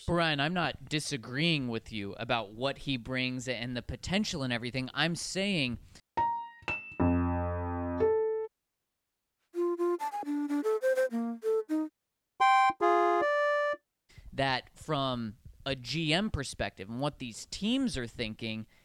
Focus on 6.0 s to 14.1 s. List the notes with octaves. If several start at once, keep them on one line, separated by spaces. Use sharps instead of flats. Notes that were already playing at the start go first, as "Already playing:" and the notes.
A#5
E7
F2
A4
F4
F4
A5
G#5
D4
D4
A4
C5
C5
A#3
A4
D#4
G5 C6
F4 G#4
D5